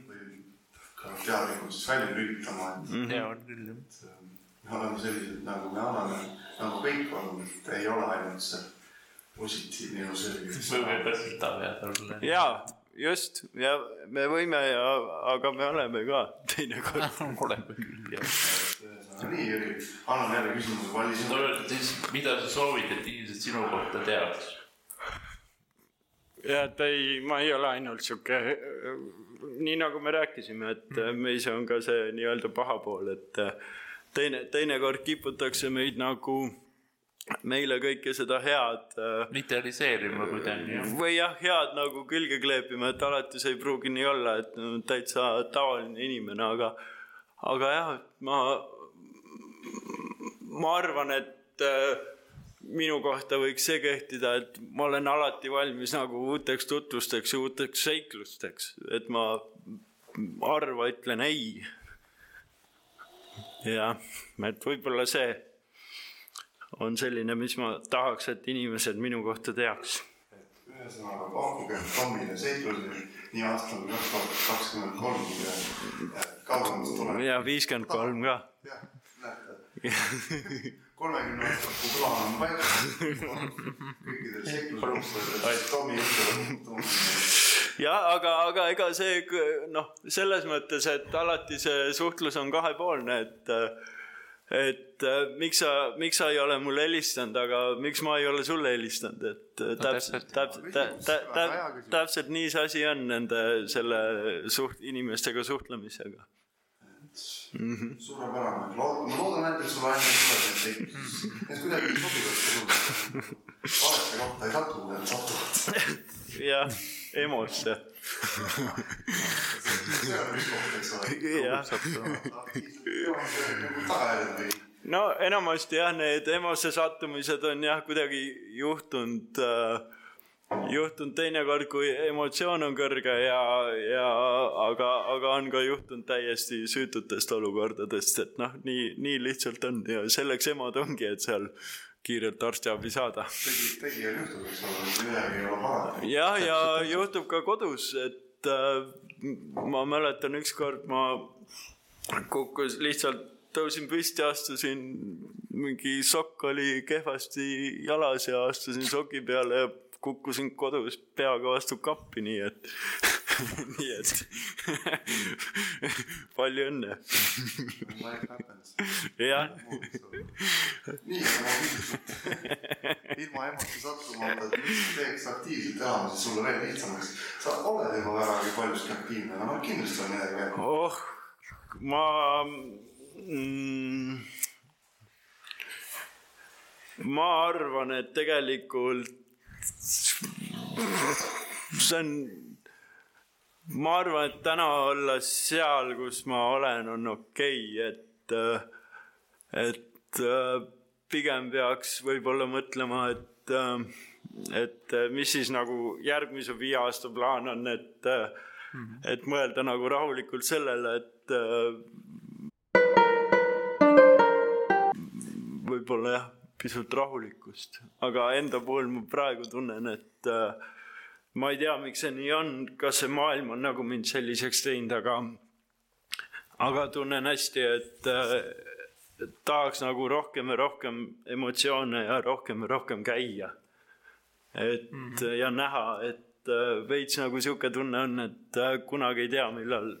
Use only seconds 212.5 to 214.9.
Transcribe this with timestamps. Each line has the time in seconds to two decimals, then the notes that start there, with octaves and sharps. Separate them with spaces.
212.75 B4
212.97 A#4
213.32 B4
213.81 D4
213.97 C5
214.19 A#4
214.70 G4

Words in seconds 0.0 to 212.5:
või ka teadlikult siis välja lülitama, et ja on küll jah. Me oleme sellised, nagu me oleme, nagu kõik on, ei ole ainult see positiivne elu selge. võime sitapead olla. ja just ja me võime ja, aga me oleme ka teinekord. oleme küll jah. nii, Jüri, annan jälle küsimuse siis mida sa soovid, et inimesed sinu kohta teaks? ja et ei, ma ei ole ainult sihuke, nii nagu me rääkisime, et meis on ka see nii-öelda paha pool, et teine, teinekord kiputakse meid nagu meile kõike seda head äh, idealiseerima kuidagi, jah. või jah, head nagu külge kleepima, et alati see ei pruugi nii olla, et täitsa tavaline inimene, aga, aga jah, ma, ma arvan, et äh, minu kohta võiks see kehtida, et ma olen alati valmis nagu uuteks tutvusteks ja uuteks seiklusteks, et ma harva ütlen ei. jah, et võib-olla see on selline, mis ma tahaks, et inimesed minu kohta teaks ühesõnaga pakkuge Tommile seiklusi nii aastal kaks tuhat kakskümmend kolm kui kaugemast tuleb. ja viiskümmend kolm ka. jah, näete. kolmekümne aastaku plaan on paigas. kõikidel seiklustel Tommi juttu. Ja aga, aga ega see noh, selles mõttes, et alati see suhtlus on kahepoolne, et et miks sa, miks sa ei ole mulle helistanud, aga miks ma ei ole sulle helistanud, et äh, täpselt, täpselt. täpselt, täpselt, täpselt nii see asi on nende selle suht-, inimestega suhtlemisega. suurepärane, ma loodan ainult, et sulle ainult tuleb need seiklused. Need kuidagi sobivad sulle. valete kohta ei satu, need satuvad. jah, EMO-sse. no enamasti jah, need EMO-sse sattumised on jah, kuidagi juhtunud äh, juhtunud teinekord, kui emotsioon on kõrge ja, ja aga, aga on ka juhtunud täiesti süütutest olukordadest, et noh, nii, nii lihtsalt on ja selleks EMO-d ongi, et seal kiirelt arstiabi saada. tegi, tegijal juhtub, eks ole, midagi ei ole parata. jah, ja juhtub ka kodus, et äh, ma mäletan ükskord ma kukkus lihtsalt, tõusin püsti, astusin, mingi sokk oli kehvasti jalas ja astusin soki peale ja kukkusin kodus peaga vastu kappi, nii et, nii et palju õnne. Jah, nii, aga ilma emotsi sattumata, et mis teeks aktiivselt elamise sulle veel lihtsamaks. sa oled juba vägagi paljuski aktiivne, aga noh, kindlasti on midagi veel. oh, ma mm,. ma arvan, et tegelikult see on, ma arvan, et täna olla seal, kus ma olen, on okei okay,, et, et äh, pigem peaks võib-olla mõtlema, et, et mis siis nagu järgmise viie aasta plaan on, et et mõelda nagu rahulikult sellele, et äh,